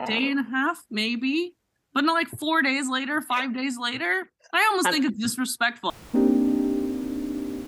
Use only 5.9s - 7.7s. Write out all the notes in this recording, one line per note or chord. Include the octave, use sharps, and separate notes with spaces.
A#3 C4 D4 D#4 G4